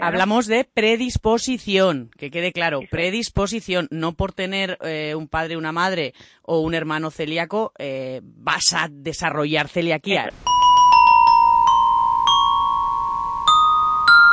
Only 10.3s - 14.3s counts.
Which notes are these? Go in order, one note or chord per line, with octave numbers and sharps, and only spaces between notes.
B5
B5
B5
A#5
A#5
A#5
C6
C#6
D#6
F6